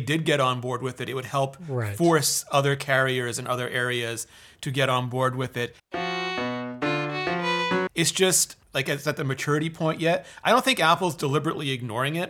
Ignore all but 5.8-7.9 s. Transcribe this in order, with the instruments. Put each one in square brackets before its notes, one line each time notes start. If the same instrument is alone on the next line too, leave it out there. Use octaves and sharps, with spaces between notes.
[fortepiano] F3 F4 [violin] F#4
[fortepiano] B2 B3
[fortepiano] D3 D4 [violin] F4
[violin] F#4
[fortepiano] F3 F4
[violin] B4
[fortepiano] F#3 F#4